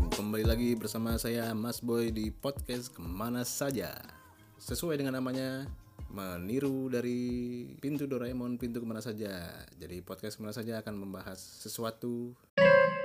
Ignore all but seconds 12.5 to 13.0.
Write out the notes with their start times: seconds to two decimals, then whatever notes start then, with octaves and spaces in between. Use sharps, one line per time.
12.58 C#5
12.61 B5
12.65 C5